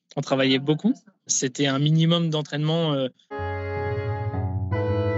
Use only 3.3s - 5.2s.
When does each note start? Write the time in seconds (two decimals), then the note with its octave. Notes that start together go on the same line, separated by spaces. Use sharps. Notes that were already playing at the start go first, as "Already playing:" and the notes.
Already playing: G#3 C#4 G#4
3.39 F#2
3.77 B2
3.86 A2
3.97 G#2
4.34 F#2
4.71 G#2 A3 E4 B4
4.87 F#2
4.90 G#2